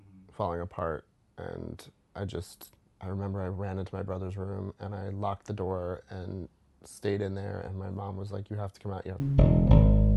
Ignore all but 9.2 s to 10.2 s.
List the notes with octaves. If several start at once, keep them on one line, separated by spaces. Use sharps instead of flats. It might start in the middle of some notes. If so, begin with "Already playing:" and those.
Already playing: C#3
E1
G#1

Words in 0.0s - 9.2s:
falling apart, and I just I remember I ran into my brother's room and I locked the door and stayed in there and my mom was like you have to come out you have